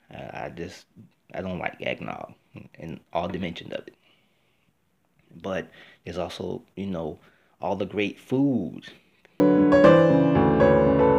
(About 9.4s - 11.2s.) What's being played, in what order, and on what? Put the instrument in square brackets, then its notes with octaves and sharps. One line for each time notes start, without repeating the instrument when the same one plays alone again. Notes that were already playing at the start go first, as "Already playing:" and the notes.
Already playing: [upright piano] D3 F#3 B4 C#5
D3
C#5
E3 C5 D5
C#3
D2
D2 B4 C#5
C#3
A4 B4